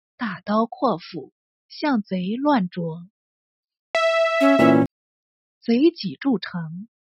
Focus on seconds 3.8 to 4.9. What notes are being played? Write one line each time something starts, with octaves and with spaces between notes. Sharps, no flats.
E5
C#4
A#2 E3 C#4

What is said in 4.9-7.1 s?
贼挤住城，